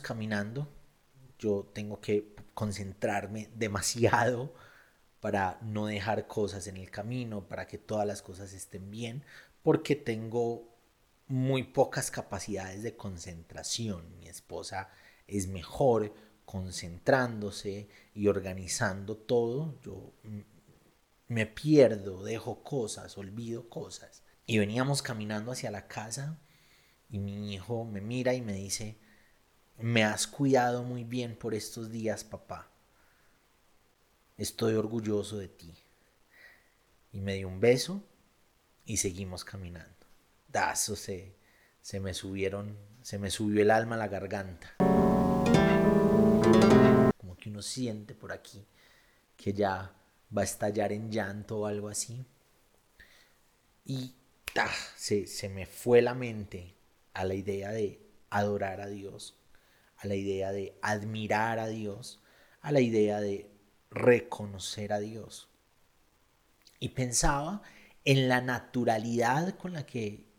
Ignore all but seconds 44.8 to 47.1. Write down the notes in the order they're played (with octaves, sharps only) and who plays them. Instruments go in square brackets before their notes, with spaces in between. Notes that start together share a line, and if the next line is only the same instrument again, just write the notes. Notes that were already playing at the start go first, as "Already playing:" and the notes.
Already playing: [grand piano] C#3 F#3 [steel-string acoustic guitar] G3 A3
[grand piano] D#2
D#2
[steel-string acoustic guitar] A#3
[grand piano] E3 [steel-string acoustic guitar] G3 A3
[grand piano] G#3
A2
[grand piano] A2 [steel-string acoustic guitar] F3
[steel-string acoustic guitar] F#3
G3
[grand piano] C3 [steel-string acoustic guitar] F#3 G#3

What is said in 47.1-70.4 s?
como que uno siente por aquí que ya va a estallar en llanto o algo así y se, se me fue la mente a la idea de adorar a Dios, a la idea de admirar a Dios, a la idea de reconocer a Dios. Y pensaba en la naturalidad con la que